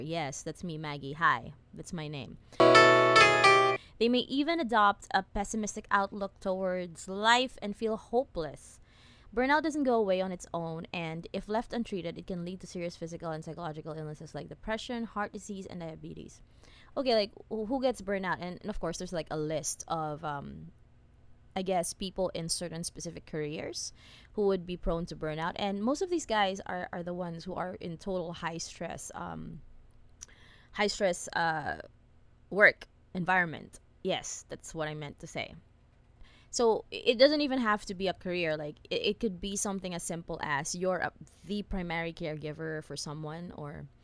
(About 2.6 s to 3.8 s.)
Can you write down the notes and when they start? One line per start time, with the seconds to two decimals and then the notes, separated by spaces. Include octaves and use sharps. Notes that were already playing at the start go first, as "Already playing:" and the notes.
Already playing: B2 G#3 C#4 E4
2.75 A4
3.16 A4
3.21 G#4
3.44 G4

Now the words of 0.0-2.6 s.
Yes, that's me, Maggie. Hi, that's my name.